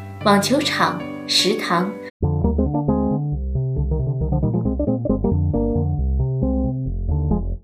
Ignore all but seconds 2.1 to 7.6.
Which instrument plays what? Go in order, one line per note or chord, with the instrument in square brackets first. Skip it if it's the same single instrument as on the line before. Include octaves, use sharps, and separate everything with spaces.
[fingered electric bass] F2 D3
D2 G3 A#3
G#3 C4
D3
A#3 D4
D2 G#3 C4
D3
C2
C3
C2 D3
D#3
C3
D3
C2 D#3
D3 F3
A#2 D#3 G3
F3 G#3
C2 G#3 C4
D4
A#2 G#3 C4
D4
G1 G#3 C4
G3 A#3
F2 D3
G1 A#3 D4
F2 D3
C2
C3
C2 G#3 C4
C3
F1
D#2 D3
F1 F3 G#3